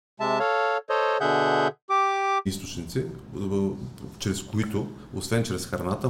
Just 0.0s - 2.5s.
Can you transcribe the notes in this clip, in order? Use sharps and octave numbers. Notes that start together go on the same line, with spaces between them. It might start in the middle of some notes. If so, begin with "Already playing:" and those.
C3 G#3 E5 A5
A4 C#5 F5
A4 C5 C#5 D#5
B2 D3 G#4 E5 F#5 G6
G4 D6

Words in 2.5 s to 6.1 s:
източници, чрез които, освен чрез храната,